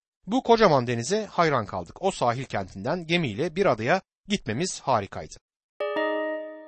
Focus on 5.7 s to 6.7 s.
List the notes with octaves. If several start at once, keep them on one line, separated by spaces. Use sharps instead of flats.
G#4 D5
D#4 D#5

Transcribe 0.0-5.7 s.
Bu kocaman denize hayran kaldık. O sahil kentinden gemiyle bir adaya gitmemiz harikaydı.